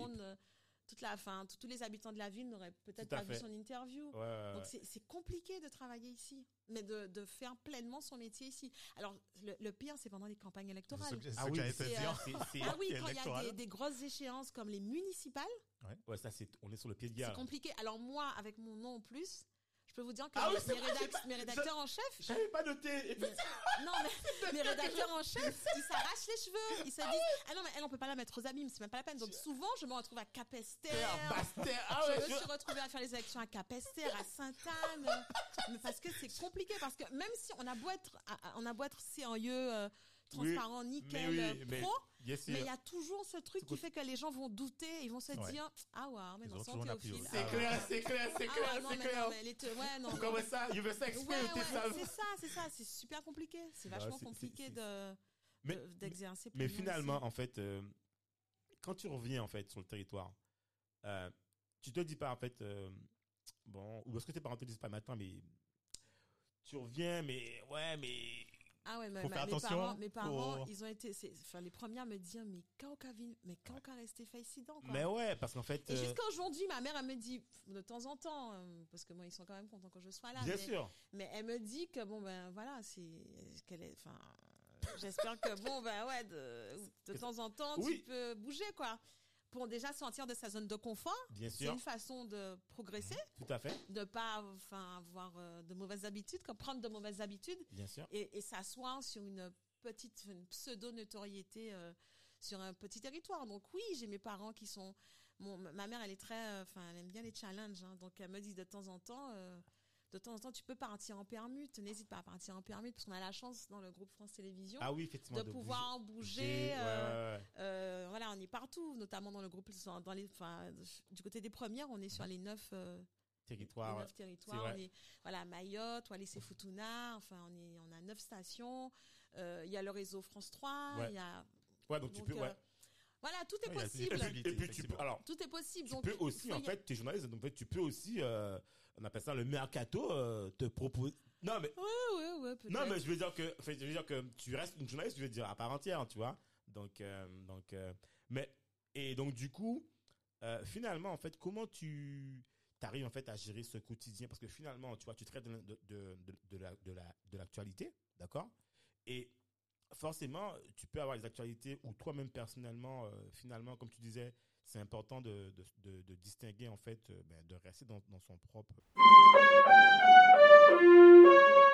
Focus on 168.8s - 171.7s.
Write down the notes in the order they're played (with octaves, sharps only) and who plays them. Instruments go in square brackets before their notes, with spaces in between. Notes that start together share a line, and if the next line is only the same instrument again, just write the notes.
[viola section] C6
C#5
G5
F#5
D5
F4
C#5